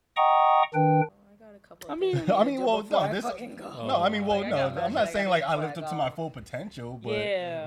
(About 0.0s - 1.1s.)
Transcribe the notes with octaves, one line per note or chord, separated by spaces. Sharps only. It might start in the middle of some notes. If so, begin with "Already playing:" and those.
D#5 F#5 G5 A#5 C#6 D#6
D#3 D4 B4 G5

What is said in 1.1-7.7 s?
I got a couple. I mean- things I mean, well, no, I this. fucking. No, I mean, oh well, Like, no. got I'm not saying like I lived up to my full potential, but Yeah.